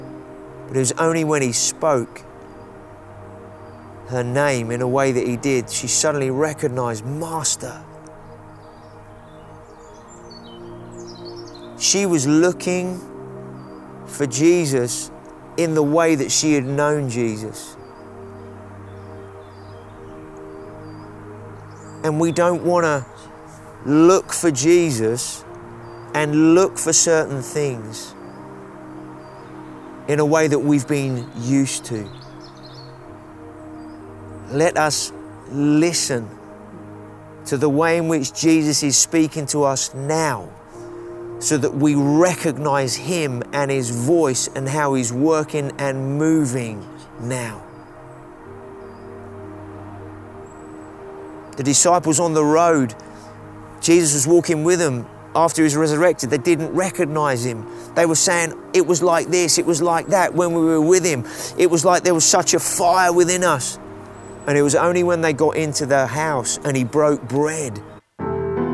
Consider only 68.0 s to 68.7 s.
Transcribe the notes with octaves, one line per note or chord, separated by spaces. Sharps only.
F2 C3 E3 A3
E3 B3 F4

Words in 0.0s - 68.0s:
But it was only when he spoke her name in a way that he did, she suddenly recognized Master. She was looking for Jesus in the way that she had known Jesus. And we don't want to look for Jesus and look for certain things in a way that we've been used to. Let us listen to the way in which Jesus is speaking to us now so that we recognize Him and His voice and how He's working and moving now. The disciples on the road, Jesus was walking with them after he was resurrected. They didn't recognize him. They were saying, It was like this, it was like that when we were with him. It was like there was such a fire within us. And it was only when they got into the house and he broke bread